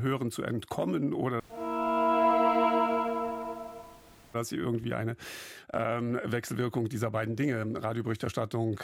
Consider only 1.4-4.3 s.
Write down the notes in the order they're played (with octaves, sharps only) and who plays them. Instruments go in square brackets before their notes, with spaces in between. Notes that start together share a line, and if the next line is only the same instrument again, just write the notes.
[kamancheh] A#3 E4